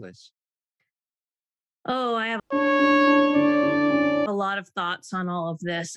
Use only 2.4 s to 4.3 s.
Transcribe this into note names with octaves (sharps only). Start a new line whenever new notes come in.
D4 C#5
D4
D4
D3 D5
D3
C#4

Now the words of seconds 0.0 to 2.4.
this? Oh, I have